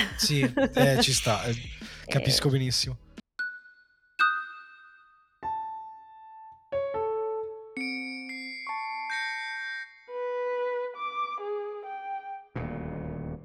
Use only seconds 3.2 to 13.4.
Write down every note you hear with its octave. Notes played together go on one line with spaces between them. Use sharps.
F#6
D#6 F#6 G6 E7
A5
C#5
A4
C4 C#7 D7
C7
A5 C#6
G6 A#6 C#7
B4
D6
G#4
G5
D#1 D2 A#2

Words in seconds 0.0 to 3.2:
Sì, eh, ci sta, eh, capisco eh, benissimo.